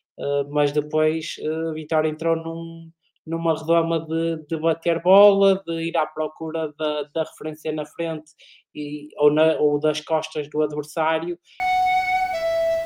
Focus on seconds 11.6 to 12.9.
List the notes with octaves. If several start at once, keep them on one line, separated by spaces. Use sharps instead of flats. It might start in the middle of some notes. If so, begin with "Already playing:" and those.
Already playing: F#5
E5